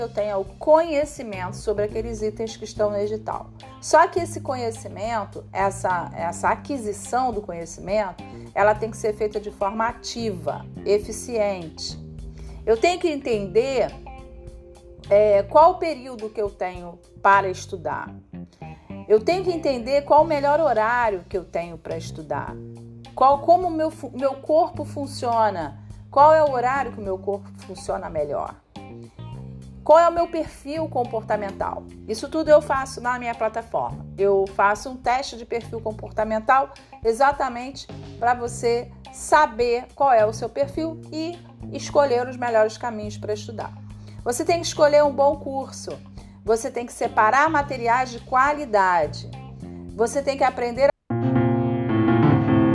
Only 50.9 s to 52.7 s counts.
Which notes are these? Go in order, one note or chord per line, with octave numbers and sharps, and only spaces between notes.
A#2
C3
A#2
A2
A#2
D3
A2 C3
A2 C3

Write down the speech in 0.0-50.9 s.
eu tenha o conhecimento sobre aqueles itens que estão no edital. Só que esse conhecimento, essa, essa aquisição do conhecimento, ela tem que ser feita de forma ativa, eficiente. Eu tenho que entender é, qual o período que eu tenho para estudar. Eu tenho que entender qual o melhor horário que eu tenho para estudar. Qual, como o meu, meu corpo funciona. Qual é o horário que o meu corpo funciona melhor. Qual é o meu perfil comportamental? Isso tudo eu faço na minha plataforma. Eu faço um teste de perfil comportamental exatamente para você saber qual é o seu perfil e escolher os melhores caminhos para estudar. Você tem que escolher um bom curso. Você tem que separar materiais de qualidade. Você tem que aprender